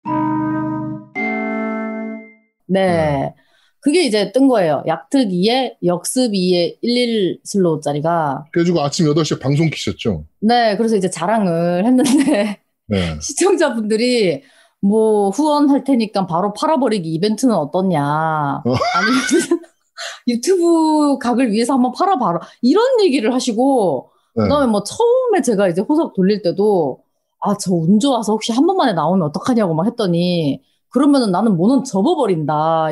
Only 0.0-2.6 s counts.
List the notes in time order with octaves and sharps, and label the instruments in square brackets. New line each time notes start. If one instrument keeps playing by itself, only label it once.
[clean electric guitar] D#2 C3 G#3 [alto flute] D#4 [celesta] A#5 B5
[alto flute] A3 [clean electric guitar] C#4 G4 F#5 [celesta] C7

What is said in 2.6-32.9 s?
네. 네. 그게 이제 뜬 거예요. 약특 2에 역습 2에 11 슬로우짜리가. 그래가지고 아침 8시에 방송 키셨죠? 네. 그래서 이제 자랑을 했는데 네. 시청자분들이 뭐 후원할 테니까 바로 팔아버리기 이벤트는 어떻냐. 아니면 유튜브 각을 위해서 한번 팔아봐라. 이런 얘기를 하시고 네. 그다음에 뭐 처음에 제가 이제 호석 돌릴 때도 아 저 운 좋아서 혹시 한 번만에 나오면 어떡하냐고 막 했더니 그러면은 나는 모는 접어버린다.